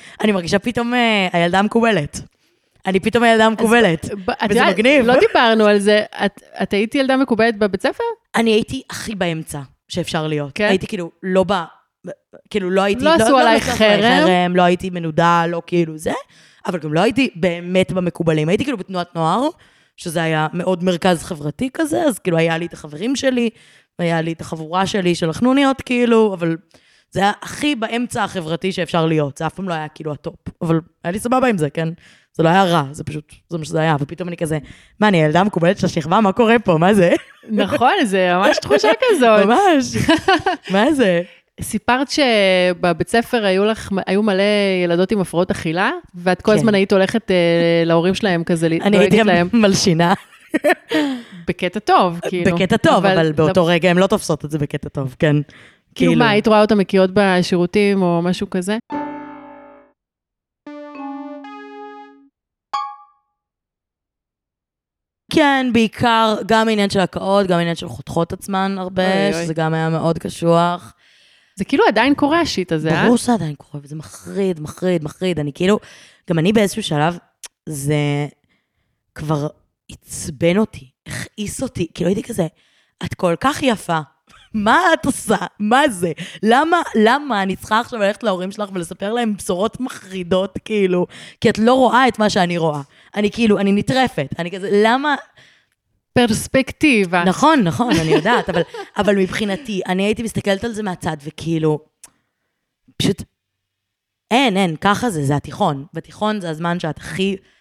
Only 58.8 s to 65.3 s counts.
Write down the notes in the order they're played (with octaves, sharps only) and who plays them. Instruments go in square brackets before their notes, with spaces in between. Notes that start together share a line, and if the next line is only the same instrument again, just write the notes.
[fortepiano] G#1 D4 A5
[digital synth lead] D4
[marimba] C#4 G#5
[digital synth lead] G#4
[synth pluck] G#5 C#6 D6